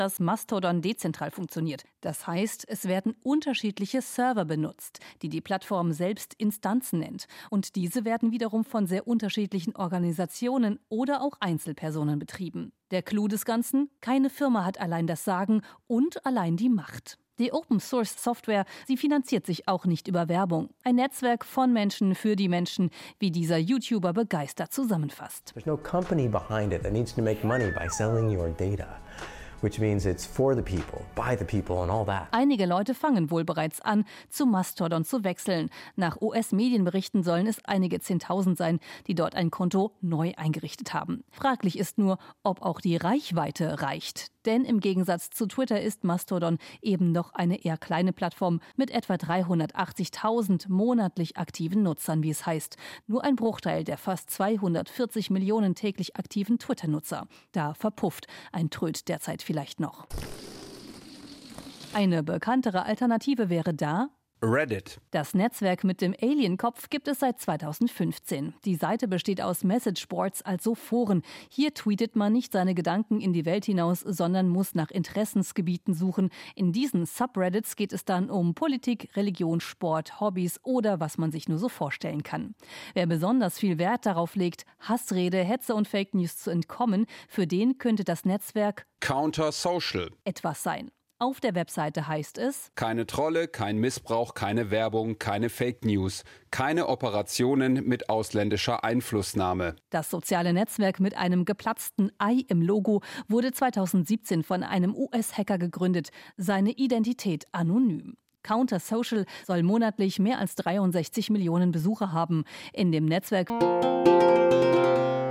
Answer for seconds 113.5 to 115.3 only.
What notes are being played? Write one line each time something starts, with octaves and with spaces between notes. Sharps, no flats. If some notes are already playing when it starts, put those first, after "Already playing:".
Already playing: A#3
F3
C4
F3 G4
A#4
A#3
C5
C3 C5
A#4
F3 C4 F4
G4
C3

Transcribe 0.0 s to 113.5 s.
dass Mastodon dezentral funktioniert. Das heißt, es werden unterschiedliche Server benutzt, die die Plattform selbst Instanzen nennt. Und diese werden wiederum von sehr unterschiedlichen Organisationen oder auch Einzelpersonen betrieben. Der Clou des Ganzen? Keine Firma hat allein das Sagen und allein die Macht. Die Open Source Software, sie finanziert sich auch nicht über Werbung. Ein Netzwerk von Menschen für die Menschen, wie dieser YouTuber begeistert zusammenfasst. There's no company behind it that needs to make money by selling your data. Which means it's for the people, by the people and all that. Einige Leute fangen wohl bereits an, zu Mastodon zu wechseln. Nach US-Medienberichten sollen es einige Zehntausend sein, die dort ein Konto neu eingerichtet haben. Fraglich ist nur, ob auch die Reichweite reicht. Denn im Gegensatz zu Twitter ist Mastodon eben noch eine eher kleine Plattform mit etwa 380.000 monatlich aktiven Nutzern, wie es heißt. Nur ein Bruchteil der fast 240 Millionen täglich aktiven Twitter-Nutzer. Da verpufft ein Tröd derzeit vielleicht noch. Eine bekanntere Alternative wäre da Reddit. Das Netzwerk mit dem Alien-Kopf gibt es seit 2015. Die Seite besteht aus Messageboards, also Foren. Hier tweetet man nicht seine Gedanken in die Welt hinaus, sondern muss nach Interessensgebieten suchen. In diesen Subreddits geht es dann um Politik, Religion, Sport, Hobbys oder was man sich nur so vorstellen kann. Wer besonders viel Wert darauf legt, Hassrede, Hetze und Fake News zu entkommen, für den könnte das Netzwerk Counter Social etwas sein. Auf der Webseite heißt es Keine Trolle, kein Missbrauch, keine Werbung, keine Fake News, keine Operationen mit ausländischer Einflussnahme. Das soziale Netzwerk mit einem geplatzten Ei im Logo wurde 2017 von einem US-Hacker gegründet, seine Identität anonym. Counter Social soll monatlich mehr als 63 Millionen Besucher haben. In dem Netzwerk